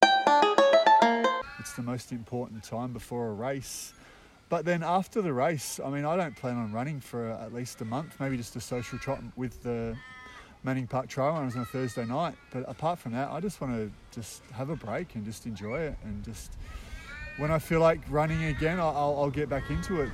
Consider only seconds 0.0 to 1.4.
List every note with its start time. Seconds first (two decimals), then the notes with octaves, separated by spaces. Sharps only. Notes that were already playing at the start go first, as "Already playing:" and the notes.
0.03 G5
0.27 D4
0.42 G#4
0.58 C#5
0.73 E5
0.87 A5
1.02 A#3
1.24 C5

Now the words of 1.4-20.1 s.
it's the most important time before a race but then after the race, I mean, I don't plan on running for at least a month, maybe just a social trot with the Manning Park Trail Runners on a Thursday night. But apart from that, I just want to just have a break and just enjoy it. And just when I feel like running again, I'll, I'll get back into it.